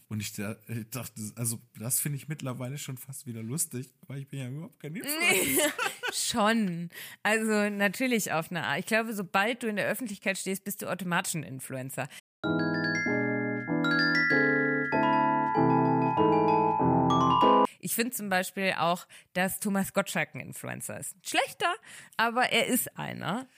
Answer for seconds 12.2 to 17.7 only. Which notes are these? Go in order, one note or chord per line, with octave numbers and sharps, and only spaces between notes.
G#2 E3 B3 F6
G#6
A6
G#6
C7
B2 G#3 D4
E3 B3 D4
F6
G#6
A6
B6
D3 A3 C4 G#4 G#6
D3 A3 C4 E4 A4 A5
B5
A5
C3 E3 A3 G#5
A5
A5
A5
G#2 E3 A3 B5
G#5
A5
F2 C3 E3
D6
C6
B5
G#3 C4 E4 B4 B5